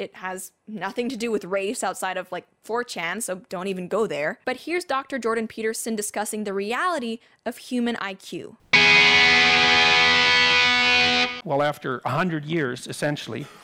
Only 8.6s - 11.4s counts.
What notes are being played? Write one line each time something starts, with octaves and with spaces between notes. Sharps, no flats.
B3 G#4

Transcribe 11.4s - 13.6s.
Well, after 100 years, essentially,